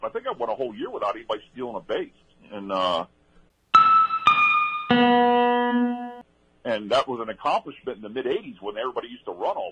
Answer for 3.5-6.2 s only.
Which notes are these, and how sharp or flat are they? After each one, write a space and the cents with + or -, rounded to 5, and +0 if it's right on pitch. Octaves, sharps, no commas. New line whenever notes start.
E6 -10
D#6 -35
B3 -30